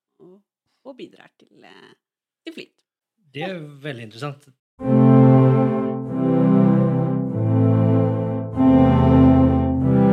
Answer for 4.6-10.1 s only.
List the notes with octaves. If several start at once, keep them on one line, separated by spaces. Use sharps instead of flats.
C3 A3 C4
C3 E3 G3 C4
A2 E3 A3 C4
E2 C3 A3 C4
C3 E3 G3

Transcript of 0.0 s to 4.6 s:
og, og bidrar til, eh, til flyt. Det er veldig interessant.